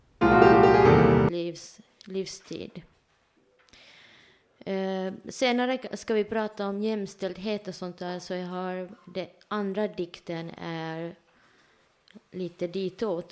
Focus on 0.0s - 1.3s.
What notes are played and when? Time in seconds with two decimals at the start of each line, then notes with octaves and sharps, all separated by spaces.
0.21 C2 A#2 F3 G#3 F4
0.31 F#4
0.42 G4
0.52 G4
0.63 G4
0.74 G#4
0.85 E2 C3 D#3 G3 A#3 A4